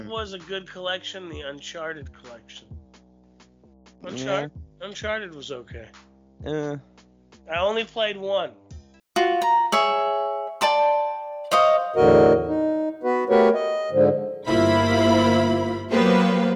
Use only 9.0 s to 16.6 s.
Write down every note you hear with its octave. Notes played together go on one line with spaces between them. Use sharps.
F4 F#4
A#5
G#4 C#5 E5
D5 G5 A5 C6
C5 C#5 D#5 F5
E2 A2 D3 F#4 A#4 D#5
D#4
B3 F#4 B4
A3 F#4 G4 A#4 B4 C#5
D#5
G#2 D3 F3
G1 A#3 E4 F4 C5 B5
F#3 A#3 B3 G4 B4 C5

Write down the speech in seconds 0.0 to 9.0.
what was a good collection? The Uncharted collection. Yeah. Uncharted, was okay. Yeah. I only played one.